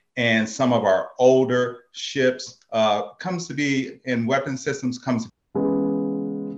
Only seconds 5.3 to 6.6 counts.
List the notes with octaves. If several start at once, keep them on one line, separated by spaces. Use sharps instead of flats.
C#3 E3 G#3 B3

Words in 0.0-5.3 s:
and some of our older ships uh, comes to be in weapon systems comes to